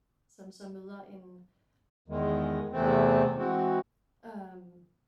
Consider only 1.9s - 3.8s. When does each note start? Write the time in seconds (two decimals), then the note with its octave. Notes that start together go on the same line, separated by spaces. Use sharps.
2.08 E2 D#3 G#3
2.72 E2 C3 E3 A3 C4
3.35 E3 G#3 C4 F#4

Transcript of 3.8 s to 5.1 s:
øhm,